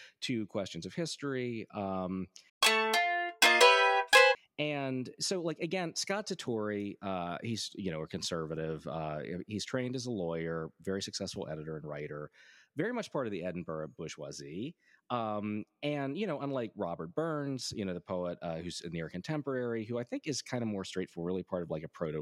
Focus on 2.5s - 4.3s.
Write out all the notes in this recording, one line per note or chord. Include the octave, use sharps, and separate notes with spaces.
A3 A5 C#6
F4
A#3 F4 A4 D#5
G4 B4 C#5 E5
B4 C5 G#5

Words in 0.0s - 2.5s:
to questions of history. Um,